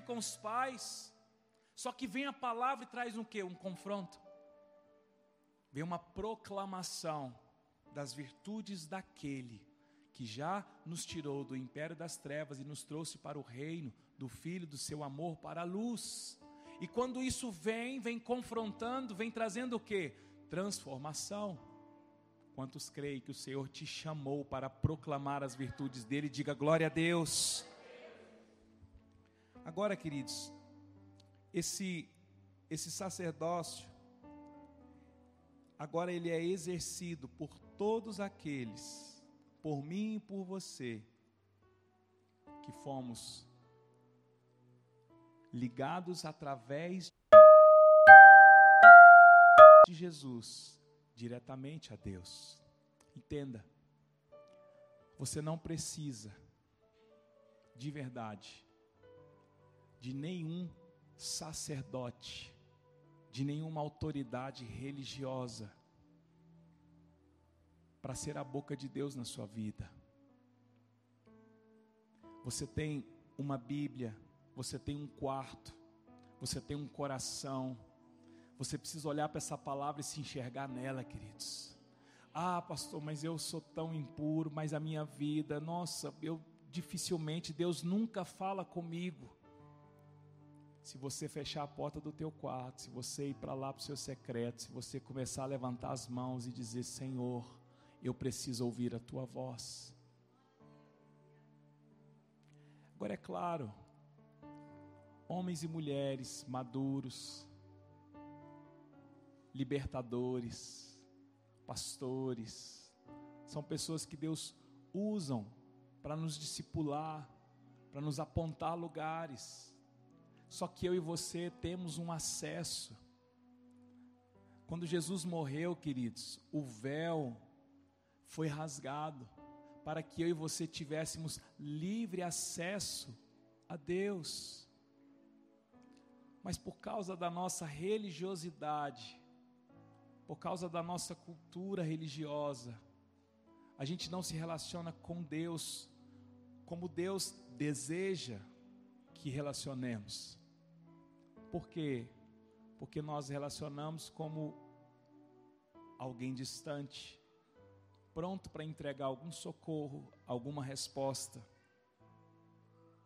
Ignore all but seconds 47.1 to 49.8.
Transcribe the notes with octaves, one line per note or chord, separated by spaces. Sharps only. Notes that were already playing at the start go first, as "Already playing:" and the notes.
D#5 D#6
G5 G6
F5 F6
D#5 D#6